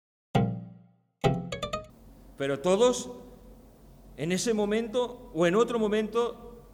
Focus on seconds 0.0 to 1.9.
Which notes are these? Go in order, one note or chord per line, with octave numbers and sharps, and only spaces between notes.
C2 A#2 F3
E2 C3 F3 E5
C#5
D5
D#5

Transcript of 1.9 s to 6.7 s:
Pero todos, en ese momento o en otro momento,